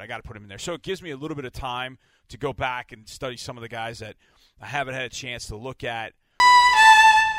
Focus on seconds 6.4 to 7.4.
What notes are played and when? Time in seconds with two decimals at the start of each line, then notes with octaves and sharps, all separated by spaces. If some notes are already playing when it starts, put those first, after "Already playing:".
Already playing: B5
6.76 A5